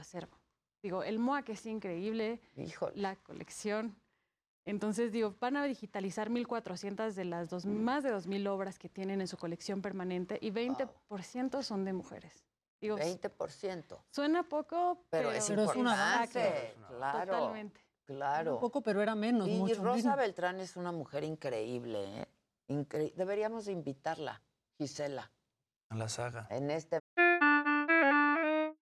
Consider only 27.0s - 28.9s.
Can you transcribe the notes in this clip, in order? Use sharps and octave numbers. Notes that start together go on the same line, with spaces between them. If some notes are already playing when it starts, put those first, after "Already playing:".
F4
D4
D4
E4
C#4
D4
E4
D#4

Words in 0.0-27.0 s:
acervo. Digo, el MOAC es increíble, la colección. Entonces, digo, van a digitalizar 1.400 de las dos, más de 2.000 obras que tienen en su colección permanente y 20% son de mujeres. Digo, 20%. Suena poco, Pero, pero, es Pero es un importante, avance. claro. Totalmente. Claro. Un poco, pero era menos. Y mucho Rosa menos. Beltrán es una mujer increíble, ¿eh? Incre- Deberíamos de invitarla, Gisela, A la saga. en este